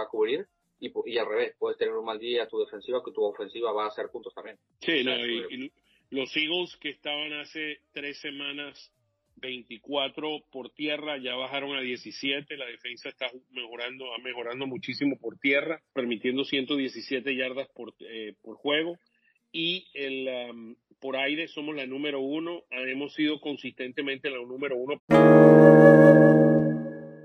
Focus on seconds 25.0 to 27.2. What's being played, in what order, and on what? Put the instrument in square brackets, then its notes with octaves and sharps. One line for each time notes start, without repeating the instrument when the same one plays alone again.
[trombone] D#3 [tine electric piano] A#3 E4 G#4 [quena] C#5